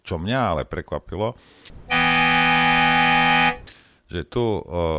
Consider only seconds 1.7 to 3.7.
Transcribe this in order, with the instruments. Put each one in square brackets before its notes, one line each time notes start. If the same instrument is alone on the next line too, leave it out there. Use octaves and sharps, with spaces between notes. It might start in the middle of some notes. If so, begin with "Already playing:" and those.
[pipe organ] E3 B3 D#5 G5 G#5